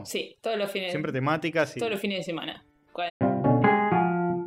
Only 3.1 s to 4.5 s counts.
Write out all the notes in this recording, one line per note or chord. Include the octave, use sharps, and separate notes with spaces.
C3 G3 F4
B2 D3 C#4
G#3 G4 G#4
F3 F#4 G#5 A5